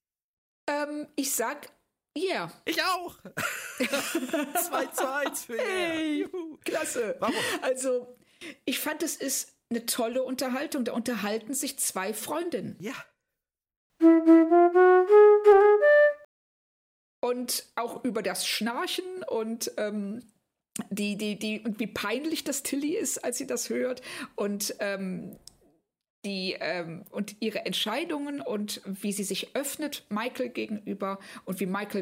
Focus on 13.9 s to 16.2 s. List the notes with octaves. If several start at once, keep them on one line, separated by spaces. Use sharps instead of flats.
E4
E4
F4
F#4
G#4
G#4
G4
G#4
D5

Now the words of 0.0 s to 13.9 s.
Ähm, ich sag Yeah. Ich auch. 2 zu 1 für Hey, klasse. Warum? Also, ich fand, es ist eine tolle Unterhaltung. Da unterhalten sich zwei Freundinnen. Ja.